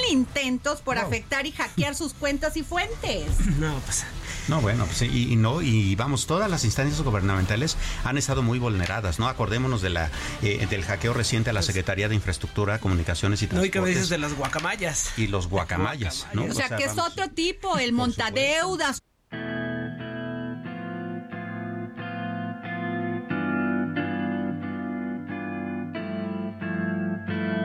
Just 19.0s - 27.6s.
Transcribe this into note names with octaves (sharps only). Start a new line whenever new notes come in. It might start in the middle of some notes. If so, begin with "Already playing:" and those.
E2 B2 A3 E4
E2 B2 A3 E4
A2 F3 B3 F4
A2 F3 B3 F4
A2 F3 B3 F4
A2 F3 B3 F4
G2 E3 B3 D4 F4
G2 E3 B3 D4 F4
G2 E3 B3 D4 F4
G2 E3 B3 D4 F4
G2 F3 A3 E4
G2 F3 A3 E4
G2 F3 A3 E4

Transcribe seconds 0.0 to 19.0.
intentos por afectar y hackear sus cuentas y fuentes. No, pues. No, bueno, pues y, no, y vamos, todas las instancias gubernamentales han estado muy vulneradas, ¿no? Acordémonos de la eh, del hackeo reciente a la pues Secretaría de Infraestructura, Comunicaciones y Transportes. No, y que a veces de las guacamayas. Y los guacamayas, ¿no? O sea, que es otro tipo, el montadeudas,